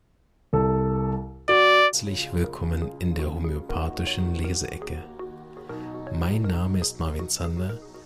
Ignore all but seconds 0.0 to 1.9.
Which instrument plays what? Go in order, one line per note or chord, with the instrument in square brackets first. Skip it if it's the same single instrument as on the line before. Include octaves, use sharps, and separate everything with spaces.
[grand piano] C2 A4
[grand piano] F#4 [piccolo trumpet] D5